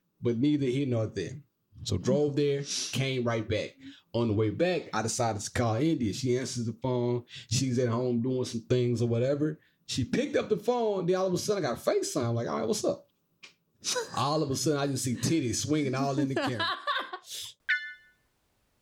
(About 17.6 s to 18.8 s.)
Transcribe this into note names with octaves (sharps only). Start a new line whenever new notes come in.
F#6 A6 C7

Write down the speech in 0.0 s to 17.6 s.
but neither here nor there. So drove there, came right back. On the way back, I decided to call India. She answers the phone. She's at home doing some things or whatever. She picked up the phone. Then all of a sudden, I got FaceTime. I'm like, all right, what's up? all of a sudden, I just see titties swinging all in the camera.